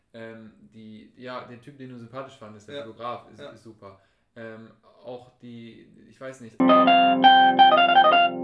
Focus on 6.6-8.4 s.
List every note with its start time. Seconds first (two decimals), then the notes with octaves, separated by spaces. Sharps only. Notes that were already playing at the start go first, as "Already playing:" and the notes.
Already playing: F2 C3 G3
6.69 D#5
6.87 F5
7.24 G5
7.59 G5
7.72 D#5
7.77 F5
7.89 F5
7.95 G5
8.04 D#5
8.13 F5